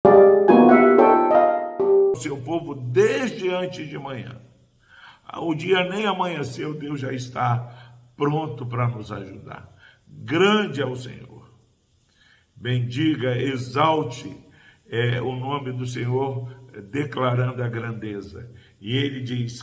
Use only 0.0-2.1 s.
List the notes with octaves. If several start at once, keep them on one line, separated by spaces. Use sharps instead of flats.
G#3 G4 G#4 D5 F5
A#3 B3 D#4 F4 F#4 G#5
G4 E5 F#5
D#4 F4 A4 C#5 G5
D#5 F5
G4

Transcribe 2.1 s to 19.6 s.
seu povo desde antes de manhã. O dia nem amanheceu, Deus já está pronto para nos ajudar. Grande é o Senhor. Bendiga, exalte é, o nome do Senhor, declarando a grandeza. E ele diz